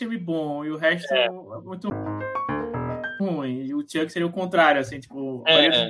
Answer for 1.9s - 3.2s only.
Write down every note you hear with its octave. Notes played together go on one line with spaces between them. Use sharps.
G#1
G#2
C5
C#6
D2
A#3
E1
D#5
G6